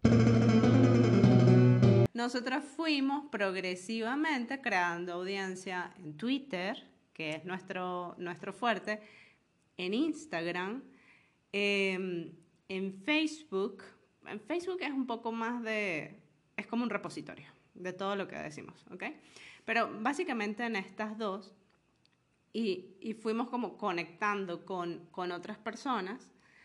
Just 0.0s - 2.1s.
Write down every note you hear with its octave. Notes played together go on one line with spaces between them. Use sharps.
A#2 A3
A#3
A3
A#3
A3
A#3
A3
A#2 B3
C4
B3
A#3
A3
G3
B2 G3
F#3
F3
F#3
A#2 G3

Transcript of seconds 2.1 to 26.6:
Nosotros fuimos progresivamente creando audiencia en Twitter, que es nuestro, nuestro fuerte, en Instagram, eh, en Facebook. En Facebook es un poco más de... es como un repositorio de todo lo que decimos, ¿ok? Pero básicamente en estas dos, y, y fuimos como conectando con, con otras personas,